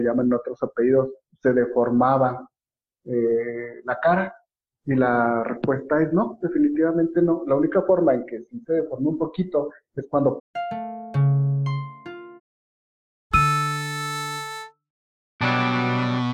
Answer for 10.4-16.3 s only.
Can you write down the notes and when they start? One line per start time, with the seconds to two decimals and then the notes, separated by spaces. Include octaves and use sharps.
10.55 F5
10.71 A3
11.14 C#3
11.66 C6
12.06 F4
13.34 D3 A4 E6 D#7
15.41 B2 F#3 G3 D4